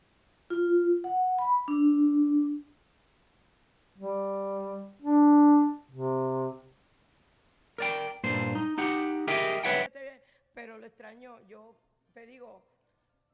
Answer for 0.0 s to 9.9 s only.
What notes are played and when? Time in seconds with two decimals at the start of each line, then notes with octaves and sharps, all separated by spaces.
0.50 F4
1.04 F#5
1.39 B5
1.68 D4
3.98 G3
5.02 D4
5.91 C3
7.78 A#4 D5 G5
8.24 G2 A#2 C5
8.55 D#4
8.78 D#4 G4 F#5
9.27 G4 G#4 A#4 D#5 E5 G5
9.64 B4 C#5 E5 F#5 G5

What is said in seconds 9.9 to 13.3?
estés bien, pero lo extraño, yo te digo,